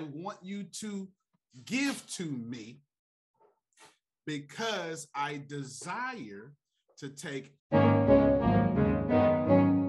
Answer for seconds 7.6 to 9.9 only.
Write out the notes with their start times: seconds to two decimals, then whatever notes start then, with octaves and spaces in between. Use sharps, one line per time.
7.72 G#2 D#3 A#3 C#4
8.06 C#2 B2 G#3 C#4
8.41 G#1 F#2 F3 A#3
8.75 D#2 C#3 G#3
9.09 F#2 D#3 G#3 B3 D#4
9.44 G#2 D#3 F#3 C#4